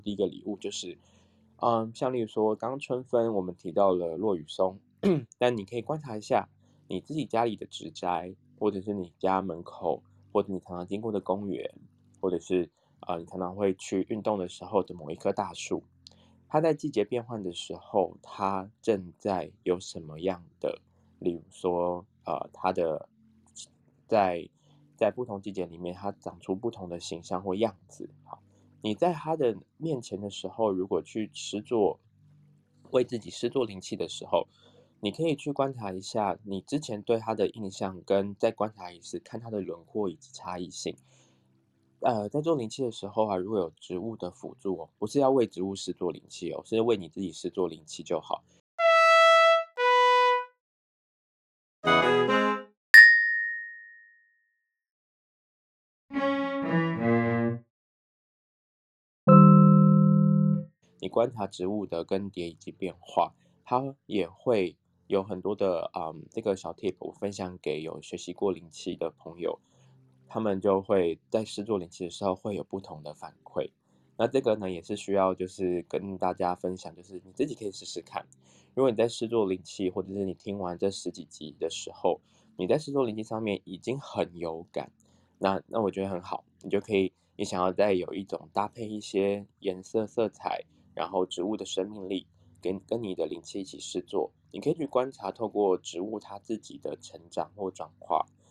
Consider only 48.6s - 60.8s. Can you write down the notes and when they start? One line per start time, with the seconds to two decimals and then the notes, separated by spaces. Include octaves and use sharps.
48.81 E5
49.79 B4
51.85 E2 C#3 E3 G#4 D#5 F#5
52.02 E2 B2 G#4
52.27 G#3 C4
52.94 A6 A#6
56.16 C#4
56.63 E3
56.98 A#2
59.27 D#3 G3 C5 E6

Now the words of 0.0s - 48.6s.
第一个礼物就是，嗯，像例如说，刚春分我们提到了落羽松，但你可以观察一下你自己家里的植栽，或者是你家门口，或者你常常经过的公园，或者是、呃，你常常会去运动的时候的某一棵大树，它在季节变换的时候，它正在有什么样的，例如说，呃，它的在。在不同季节里面，它长出不同的形象或样子。好，你在它的面前的时候，如果去施作，为自己施作灵气的时候，你可以去观察一下你之前对它的印象，跟再观察一次，看它的轮廓以及差异性。呃，在做灵气的时候啊，如果有植物的辅助哦，不是要为植物施做灵气哦，是为你自己施做灵气就好。